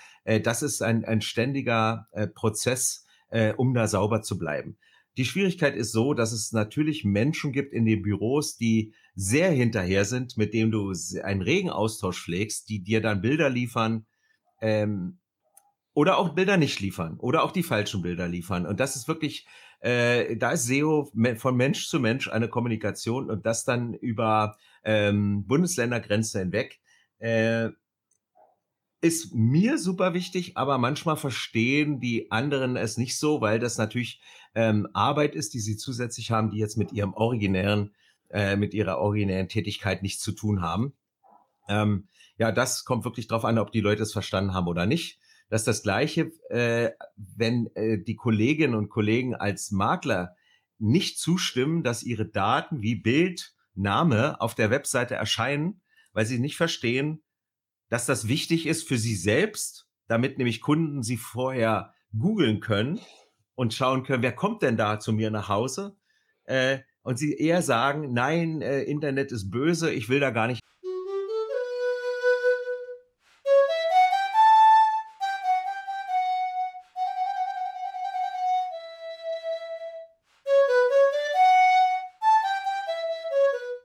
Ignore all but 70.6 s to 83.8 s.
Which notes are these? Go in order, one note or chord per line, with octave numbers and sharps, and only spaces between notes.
F#4
G4
A4
C#5
B4
C#5
E5
F#5
G5
A5
G5
F#5
G5
G5
F#5
F#5
G5
F#5
G5
F#5
G5
F#5
G5
F#5
G5
F#5
G5
F#5
G5
F#5
E5
C#5
B4
C#5
D5
F#5
A5
G5
G5
E5
E5
C#5
B4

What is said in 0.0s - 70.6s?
Äh, das ist ein, ein ständiger äh, Prozess, um da sauber zu bleiben. Die Schwierigkeit ist so, dass es natürlich Menschen gibt in den Büros, die sehr hinterher sind, mit dem du einen regen Austausch pflegst, die dir dann Bilder liefern, ähm, oder auch Bilder nicht liefern oder auch die falschen Bilder liefern. Und das ist wirklich, äh, da ist SEO von Mensch zu Mensch eine Kommunikation und das dann über ähm, Bundesländergrenze hinweg. Äh, ist mir super wichtig, aber manchmal verstehen die anderen es nicht so, weil das natürlich ähm, Arbeit ist, die sie zusätzlich haben, die jetzt mit ihrem originären, äh, mit ihrer originären Tätigkeit nichts zu tun haben. Ähm, ja, das kommt wirklich drauf an, ob die Leute es verstanden haben oder nicht. Das ist das Gleiche, äh, wenn äh, die Kolleginnen und Kollegen als Makler nicht zustimmen, dass ihre Daten wie Bild, Name auf der Webseite erscheinen, weil sie nicht verstehen, dass das wichtig ist für sie selbst, damit nämlich Kunden sie vorher googeln können und schauen können, wer kommt denn da zu mir nach Hause? Äh, und sie eher sagen, nein, äh, Internet ist böse, ich will da gar nicht